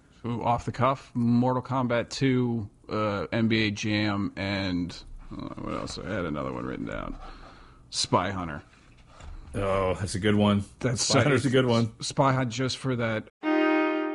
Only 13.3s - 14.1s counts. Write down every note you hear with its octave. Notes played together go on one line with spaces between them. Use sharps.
D#4 F4 G4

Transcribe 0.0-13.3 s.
Off the cuff, Mortal Kombat 2, uh, NBA Jam, and uh, what else? I had another one written down. Spy Hunter. Oh, that's a good one. That's Spy Hunter's a good one. Spy Hunt just for that.